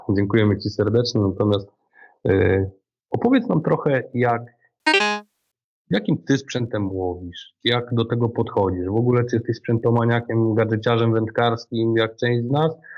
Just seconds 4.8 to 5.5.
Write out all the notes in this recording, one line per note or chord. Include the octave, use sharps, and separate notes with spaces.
D#4
G4
G#3